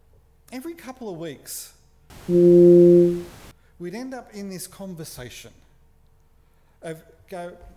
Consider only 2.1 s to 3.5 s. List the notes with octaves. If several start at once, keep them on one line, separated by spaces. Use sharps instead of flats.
F3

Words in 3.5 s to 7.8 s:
we'd end up in this conversation of go,